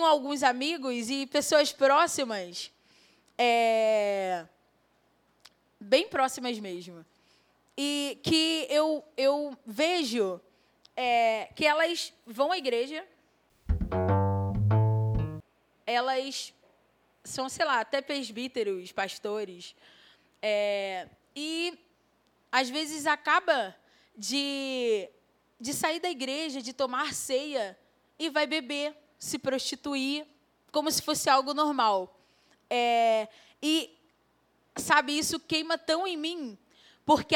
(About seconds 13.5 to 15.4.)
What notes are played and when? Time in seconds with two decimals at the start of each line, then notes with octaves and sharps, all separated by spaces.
13.69 E2
13.81 F2
13.91 F#2
14.08 G2
14.55 G#2
14.70 A2
15.15 E3
15.18 D#3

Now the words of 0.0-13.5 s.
alguns amigos e pessoas próximas, é, bem próximas mesmo, e que eu, eu vejo é, que elas vão à igreja,